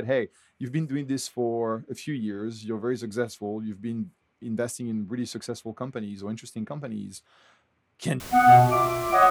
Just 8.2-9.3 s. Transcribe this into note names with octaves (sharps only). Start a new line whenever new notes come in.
B3 F#5
B2
F4 E5 D6
C#5 D#5 F#5